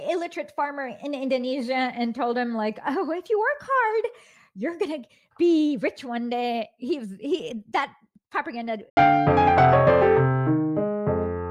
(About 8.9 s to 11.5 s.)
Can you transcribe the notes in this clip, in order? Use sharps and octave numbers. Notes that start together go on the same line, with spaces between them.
D3 F5 G5
F2
G#5
G5
C3 E5 F#5
C#5 D#5
F2 C5 D5
G4 A4
C3
D#3
G#3
F2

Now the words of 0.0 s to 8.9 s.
illiterate farmer in Indonesia and told him like, oh, if you work hard, you're gonna be rich one day. He's he that propaganda.